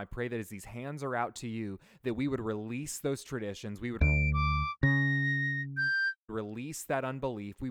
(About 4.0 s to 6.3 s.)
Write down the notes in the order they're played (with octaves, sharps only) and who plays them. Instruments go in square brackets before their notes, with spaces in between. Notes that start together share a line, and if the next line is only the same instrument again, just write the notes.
[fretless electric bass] D2 [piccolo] D7
[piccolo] D6
[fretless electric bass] C#3 [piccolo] A#6
[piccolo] G6